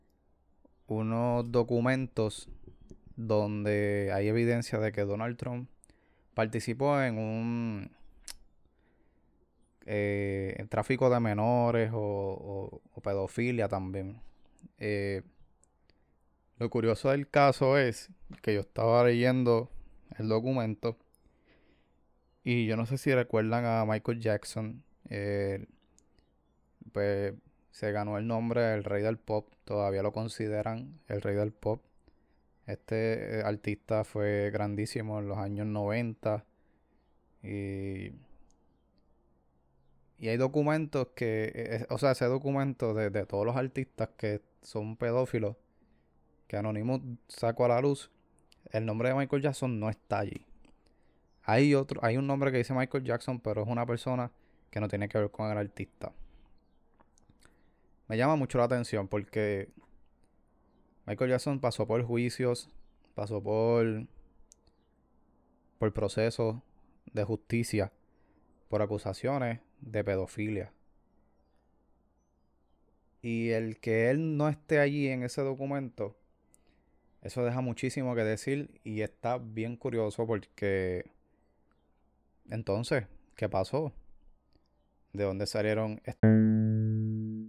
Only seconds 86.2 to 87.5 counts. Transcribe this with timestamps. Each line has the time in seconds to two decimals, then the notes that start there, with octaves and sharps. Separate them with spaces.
86.23 A2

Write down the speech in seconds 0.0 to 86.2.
unos documentos donde hay evidencia de que Donald Trump participó en un eh, tráfico de menores o, pedofilia también. Eh, lo curioso del caso es que yo estaba leyendo el documento y yo no sé si recuerdan a Michael Jackson. pues se ganó el nombre del rey del pop. Todavía lo consideran el rey del pop. Este eh, artista fue grandísimo en los años 90. Y y hay documentos que, eh, eh, o sea, ese documento de, todos los artistas que son pedófilos, que Anonymous sacó a la luz, el nombre de Michael Jackson no está allí. Hay otro, hay un nombre que dice Michael Jackson, pero es una persona que no tiene que ver con el artista. Me llama mucho la atención porque Michael Jackson pasó por juicios, pasó por por procesos de justicia, por acusaciones de pedofilia. Y el que él no esté allí en ese documento, eso deja muchísimo que decir y está bien curioso porque entonces, ¿qué pasó? ¿De dónde salieron